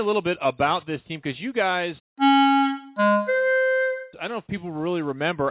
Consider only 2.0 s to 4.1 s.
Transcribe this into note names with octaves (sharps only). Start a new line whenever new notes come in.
C#4
G#3
C5